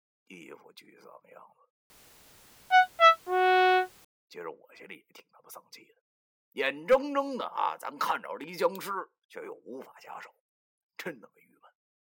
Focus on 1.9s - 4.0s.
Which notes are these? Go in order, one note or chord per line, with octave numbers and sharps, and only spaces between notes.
F#5
E5
F#4